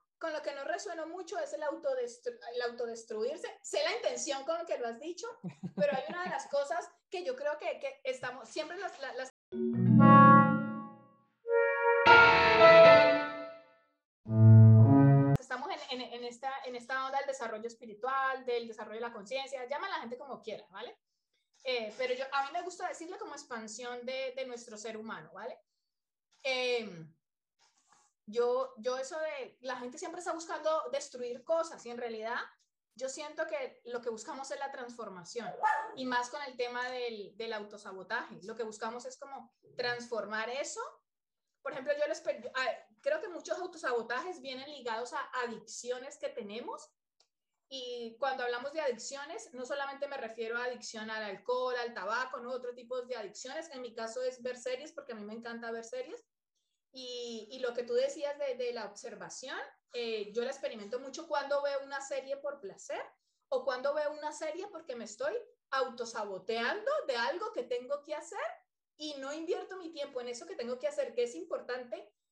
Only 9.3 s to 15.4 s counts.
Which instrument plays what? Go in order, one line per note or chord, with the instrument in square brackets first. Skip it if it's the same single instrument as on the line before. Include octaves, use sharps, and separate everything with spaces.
[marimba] A#3 F#4
B2 F#3
E3 A3 D4
[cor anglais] C#4 [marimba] E4 C5 D#5
[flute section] A#4 C#5
[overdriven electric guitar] E4 F#4 [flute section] A4 [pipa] A#4
[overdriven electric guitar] E4 B4 [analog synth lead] E5
[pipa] C4 [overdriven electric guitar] D4
[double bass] A2
C#3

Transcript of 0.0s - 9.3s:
con lo que no resueno mucho es el, el autodestruirse. Sé la intención con lo que lo has dicho, pero hay una de las cosas que yo creo que, que estamos, siempre las, las,